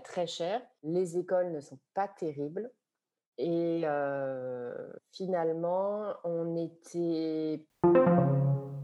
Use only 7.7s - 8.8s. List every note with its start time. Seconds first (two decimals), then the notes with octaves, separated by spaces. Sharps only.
7.84 F3
7.95 C4
8.06 F3
8.18 C#3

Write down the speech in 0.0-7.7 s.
très cher. Les écoles ne sont pas terribles. Et euh, finalement, on était